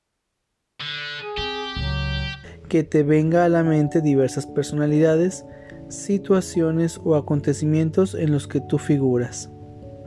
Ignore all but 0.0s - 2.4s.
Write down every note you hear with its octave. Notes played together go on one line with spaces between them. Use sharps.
D3
G#4
C4 G4
C#2 A2 F#3